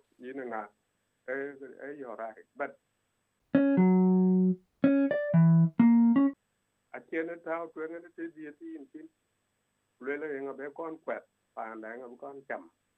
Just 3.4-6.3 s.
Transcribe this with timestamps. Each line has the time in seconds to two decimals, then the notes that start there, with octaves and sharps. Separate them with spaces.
3.55 C#4
3.77 F#3
4.84 C#4
5.11 D5
5.34 E3
5.80 A#3
6.16 C#4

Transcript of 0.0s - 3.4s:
ni ne nga e e yo right but